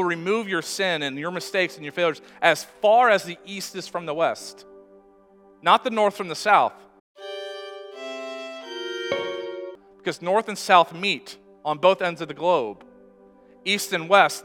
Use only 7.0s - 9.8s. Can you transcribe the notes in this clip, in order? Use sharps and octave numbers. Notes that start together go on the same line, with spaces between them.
G4 G#4 D5 G5
C4 E5
F4 F#4 A#4 A#5 G6
C#5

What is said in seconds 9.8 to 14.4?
because north and south meet on both ends of the globe. East and west